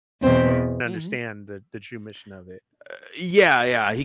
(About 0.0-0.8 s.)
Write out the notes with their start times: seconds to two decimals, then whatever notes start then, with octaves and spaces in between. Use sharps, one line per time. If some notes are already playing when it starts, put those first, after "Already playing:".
0.22 E2 B2 C4